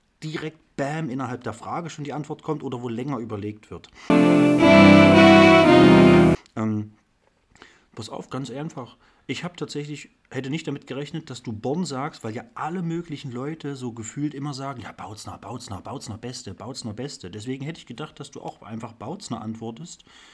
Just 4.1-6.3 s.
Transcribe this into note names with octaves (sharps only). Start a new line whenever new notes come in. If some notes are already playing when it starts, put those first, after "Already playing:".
Already playing: C3 F3 A3 D4
G2 E3 G3 C4 D4 E4
E4 F#4
E2 C3 E3 G3 D#4 F4